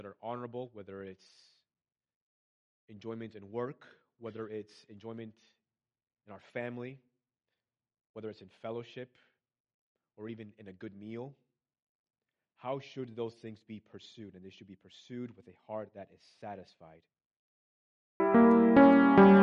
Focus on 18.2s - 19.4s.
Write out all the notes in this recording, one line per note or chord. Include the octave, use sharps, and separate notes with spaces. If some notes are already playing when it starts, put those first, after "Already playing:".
Already playing: G3 E4
A#3
C#4
G3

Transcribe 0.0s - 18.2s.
that are honorable, whether it's enjoyment in work, whether it's enjoyment in our family, whether it's in fellowship, or even in a good meal, how should those things be pursued? And they should be pursued with a heart that is satisfied.